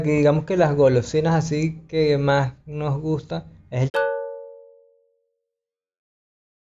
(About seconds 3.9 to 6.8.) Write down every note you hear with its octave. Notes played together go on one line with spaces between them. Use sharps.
A#4 C#5 A5 D6 F#6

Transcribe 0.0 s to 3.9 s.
que digamos que las golosinas así que más nos gusta es el